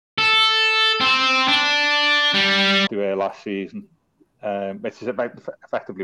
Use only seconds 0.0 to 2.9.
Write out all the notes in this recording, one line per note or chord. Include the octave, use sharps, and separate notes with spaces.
A4
C4
D4
G3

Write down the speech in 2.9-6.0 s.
they were last season. Um, which is about effectively